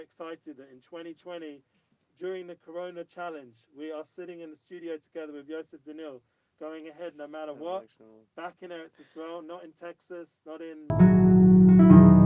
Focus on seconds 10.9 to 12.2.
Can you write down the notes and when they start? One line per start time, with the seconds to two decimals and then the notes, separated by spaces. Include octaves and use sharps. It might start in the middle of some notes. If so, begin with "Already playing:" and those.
Already playing: A#1 G#2 D#3 E4
10.99 F#3 F#4
11.68 F#4
11.79 E4
11.90 E2 B2 D#3 F#3 D#4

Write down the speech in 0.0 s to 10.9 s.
excited that in 2020, during the Corona Challenge, we are sitting in the studio together with Yosef Danil, going ahead no matter what, back in Eretz Israel, not in Texas, not in